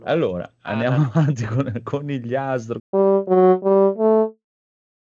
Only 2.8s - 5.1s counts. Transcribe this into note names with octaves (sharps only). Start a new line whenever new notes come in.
G3
F#3
G3
A3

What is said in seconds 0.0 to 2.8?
allora Ah, andiamo no. avanti con Conigliastro.